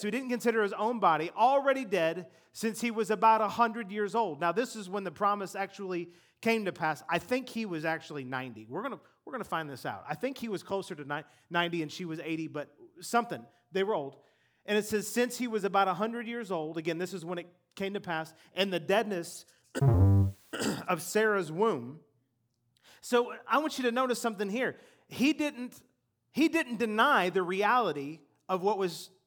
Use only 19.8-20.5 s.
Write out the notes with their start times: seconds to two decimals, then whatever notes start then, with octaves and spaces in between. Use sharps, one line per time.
19.81 C#3
19.87 A#2
19.93 F2
20.00 G2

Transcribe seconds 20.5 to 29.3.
of Sarah's womb. So I want you to notice something here. He didn't, he didn't deny the reality of what was